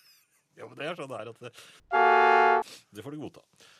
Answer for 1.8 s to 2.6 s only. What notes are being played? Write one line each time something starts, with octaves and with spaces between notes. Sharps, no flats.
A#3 F#4 G4 A4 F5 G#5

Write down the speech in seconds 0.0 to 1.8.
Ja, men det er sånn det er at det,